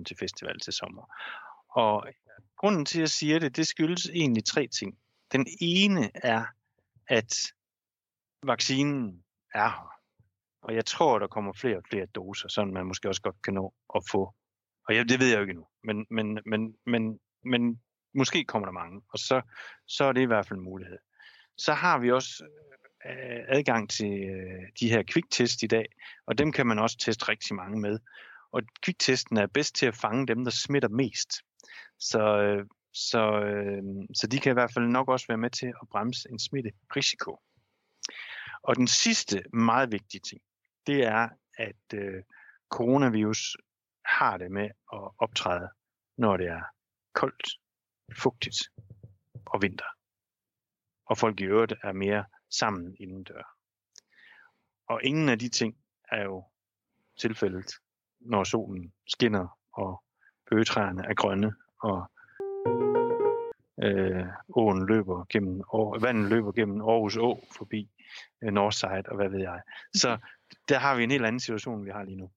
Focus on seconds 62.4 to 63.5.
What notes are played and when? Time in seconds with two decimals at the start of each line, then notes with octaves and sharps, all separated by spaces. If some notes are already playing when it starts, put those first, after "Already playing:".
Already playing: G4
62.65 B2 A#4
62.80 G#4
62.95 A#4
63.10 A#4
63.20 G#4
63.25 A#4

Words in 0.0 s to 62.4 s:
til festival til sommer. Og grunden til, at jeg siger det, det skyldes egentlig tre ting. Den ene er, at vaccinen er her. Og jeg tror, der kommer flere og flere doser, så man måske også godt kan nå at få. Og jeg, det ved jeg jo ikke endnu, men, men, men, men, men måske kommer der mange, og så, så er det i hvert fald en mulighed. Så har vi også øh, adgang til øh, de her kviktest i dag, og dem kan man også teste rigtig mange med. Og kviktesten er bedst til at fange dem, der smitter mest. Så, øh, så, øh, så de kan i hvert fald nok også være med til at bremse en smitterisiko. Og den sidste meget vigtige ting, det er, at øh, coronavirus har det med at optræde, når det er koldt, fugtigt og vinter. Og folk i øvrigt er mere sammen indendør. Og ingen af de ting er jo tilfældet, når solen skinner, og bøgetræerne er grønne, og